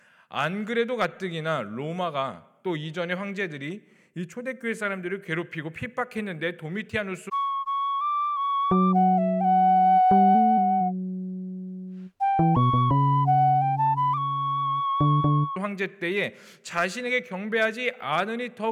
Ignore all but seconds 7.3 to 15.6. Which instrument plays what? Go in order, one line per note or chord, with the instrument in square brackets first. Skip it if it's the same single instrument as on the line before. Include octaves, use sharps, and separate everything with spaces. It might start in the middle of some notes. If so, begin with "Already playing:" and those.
[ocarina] C#6
C#6
D6
C#6
[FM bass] F#3 [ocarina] D6
[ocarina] F#5
E5
G5
F#5
[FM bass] G3
A3
G3
F#3
[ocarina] G5
[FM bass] E3
[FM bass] B2 [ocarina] C#6
[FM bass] B2
[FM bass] C#3 [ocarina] B5
[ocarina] F#5
G5
A5
B5
D6
C#6
[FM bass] D3
D3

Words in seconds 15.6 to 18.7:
황제 때에 자신에게 경배하지 않으니 더